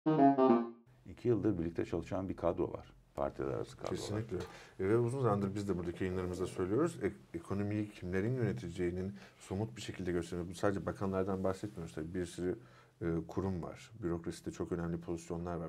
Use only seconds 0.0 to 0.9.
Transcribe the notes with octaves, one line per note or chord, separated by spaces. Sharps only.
D#3
C#3
C3
A#2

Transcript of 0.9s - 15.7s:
iki yıldır birlikte çalışan bir kadro var. Partiler arası kadro var. Kesinlikle. E, Ve uzun zamandır biz de buradaki yayınlarımızda söylüyoruz. Ek- ekonomiyi kimlerin yöneteceğinin somut bir şekilde gösteriyor. Bu sadece bakanlardan bahsetmiyoruz tabii. Bir sürü e, kurum var. Bürokraside çok önemli pozisyonlar var.